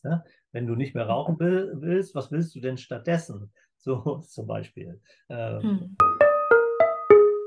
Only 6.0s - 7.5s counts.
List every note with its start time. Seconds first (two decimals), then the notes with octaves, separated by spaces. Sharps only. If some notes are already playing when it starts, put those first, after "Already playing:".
Already playing: D#6
6.21 D5
6.51 A#4
6.80 E5
7.10 G#4